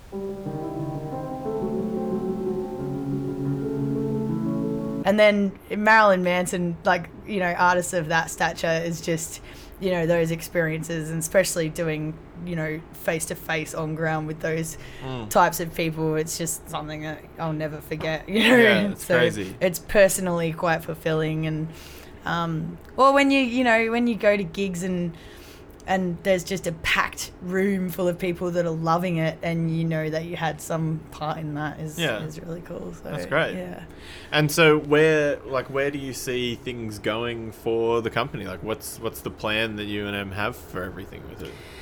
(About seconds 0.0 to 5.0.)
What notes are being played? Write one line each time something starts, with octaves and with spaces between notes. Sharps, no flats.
G3
G3
D#3
E4
D#3
D#3
C4
C4
A3
F#3
F#3
C4
F#3
F#3
F#3
C4
C#3
C#3
F#3
C#3
C#3
A3
C#3
A3
A3
E3
C#4
A3
C#4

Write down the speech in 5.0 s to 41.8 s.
and then Marilyn Manson, like you know, artists of that stature is just you know those experiences, and especially doing you know face to face on ground with those Mm. types of people. It's just something that I'll never forget. You know, Yeah, it's crazy. It's personally quite fulfilling, and um, well, when you you know when you go to gigs and and there's just a packed room full of people that are loving it, and you know that you had some part in that is Yeah. is really cool. So That's great. Yeah. And so where like where do you see things going for the company? Like what's what's the plan that you and Em have for everything with it?